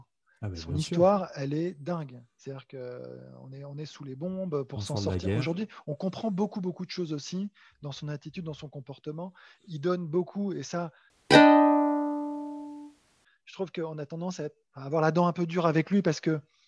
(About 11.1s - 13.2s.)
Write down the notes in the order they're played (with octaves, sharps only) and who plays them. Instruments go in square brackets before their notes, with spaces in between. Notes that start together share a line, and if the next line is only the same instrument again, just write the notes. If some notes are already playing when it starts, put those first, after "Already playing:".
[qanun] D4 D#5 G5 B5